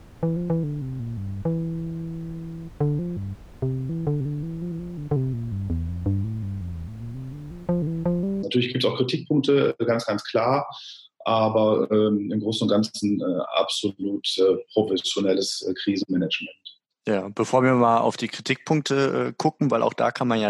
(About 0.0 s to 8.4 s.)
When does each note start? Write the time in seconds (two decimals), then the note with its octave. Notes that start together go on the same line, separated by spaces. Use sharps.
0.23 E3
0.36 F3
0.50 E3
0.63 D3
0.82 C3
1.00 A#2
1.17 G2
1.45 E3
2.81 D3
2.99 F3
3.17 G2
3.62 C3
3.89 E3
4.07 D3
4.21 C3
4.25 D3
4.43 E3
4.62 F3
4.72 E3
4.79 F3
4.97 D3
5.11 D3
5.16 C3
5.33 A#2
5.52 G2
5.70 E2
5.88 F2
6.06 G2
6.24 A2
6.43 G2
6.61 F2
6.74 E2
6.88 A2
7.01 A#2
7.14 C3
7.33 D3
7.51 F3
7.69 F3
7.82 D3
7.87 E3
8.06 F3
8.23 G3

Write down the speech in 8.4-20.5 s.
Natürlich gibt es auch Kritikpunkte, ganz, ganz klar, aber ähm, im Großen und Ganzen äh, absolut äh, professionelles äh, Krisenmanagement. Ja, bevor wir mal auf die Kritikpunkte äh, gucken, weil auch da kann man ja